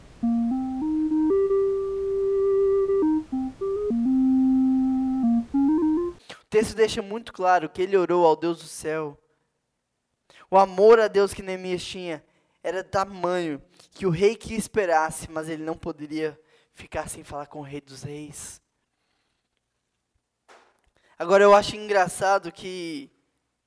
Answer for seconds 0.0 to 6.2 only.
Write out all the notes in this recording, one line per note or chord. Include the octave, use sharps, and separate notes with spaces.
A#3
C4
D#4
D#4
G4
G4
G4
D#4
C4
G4
G#4
A#3
C4
A#3
C#4
D#4
F4
D#4
F4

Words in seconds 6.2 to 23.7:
O texto deixa muito claro que ele orou ao Deus do céu. O amor a Deus que Neemias tinha era tamanho que o rei que esperasse, mas ele não poderia ficar sem falar com o rei dos reis. Agora eu acho engraçado que